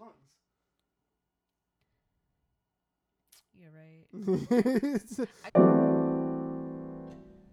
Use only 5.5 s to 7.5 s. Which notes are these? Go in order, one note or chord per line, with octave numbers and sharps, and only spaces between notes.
E3 G3 A3 C4 F#4 D5